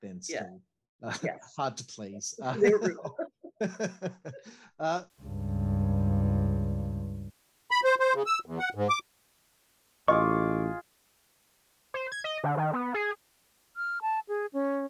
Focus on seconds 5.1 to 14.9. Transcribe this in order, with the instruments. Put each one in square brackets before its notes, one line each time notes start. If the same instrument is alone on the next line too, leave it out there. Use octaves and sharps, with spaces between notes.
[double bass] C#2 G2
[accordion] B5
C5
C5
C#3
E6
E2
F#5
G#2
D6
[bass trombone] A1 [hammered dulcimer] F4 G#4 [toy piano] D#5 [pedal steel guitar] C#6 D6
[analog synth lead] C5
G#6
D#5
D3
D#3
B3
G#4
[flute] F6
A5
G#4
C#4